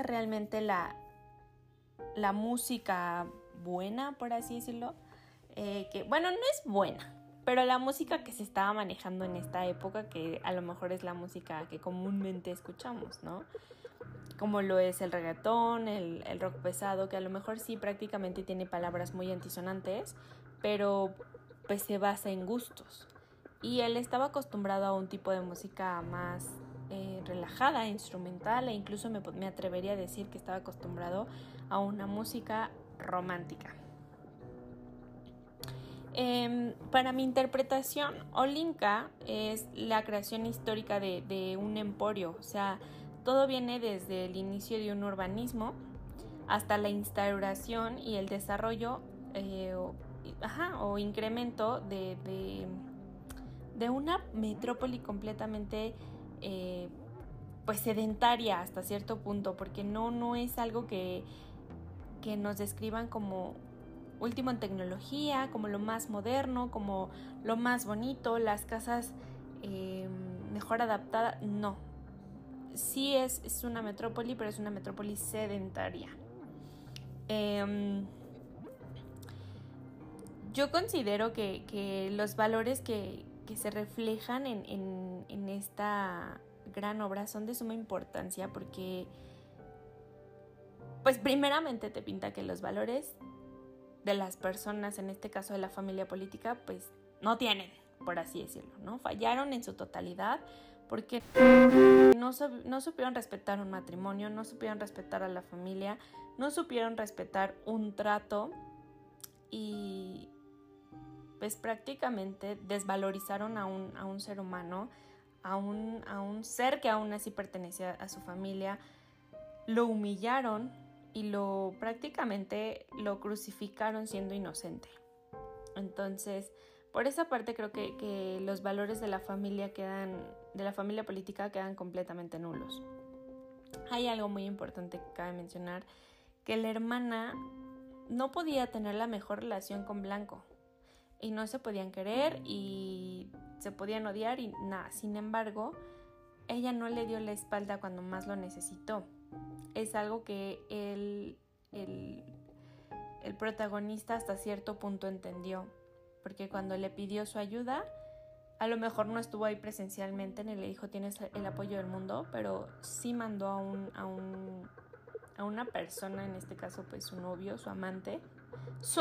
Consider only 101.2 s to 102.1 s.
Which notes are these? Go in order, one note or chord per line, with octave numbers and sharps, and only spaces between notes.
B3 C5
C4 G4